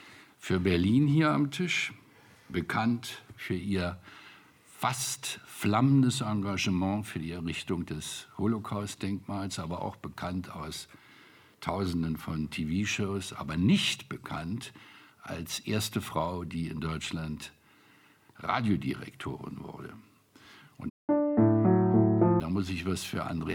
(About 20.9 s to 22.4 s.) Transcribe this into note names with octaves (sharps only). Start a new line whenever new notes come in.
D4
A2
F#3
A2
F3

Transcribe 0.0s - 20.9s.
für Berlin hier am Tisch, bekannt für ihr fast flammendes Engagement für die Errichtung des Holocaust-Denkmals, aber auch bekannt aus Tausenden von TV-Shows, aber nicht bekannt als erste Frau, die in Deutschland Radiodirektorin wurde. Und